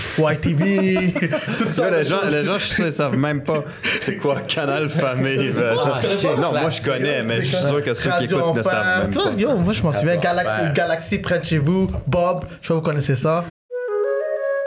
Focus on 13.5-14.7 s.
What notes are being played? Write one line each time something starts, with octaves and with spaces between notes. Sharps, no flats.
B4
G#4
C#5
D#5
C#5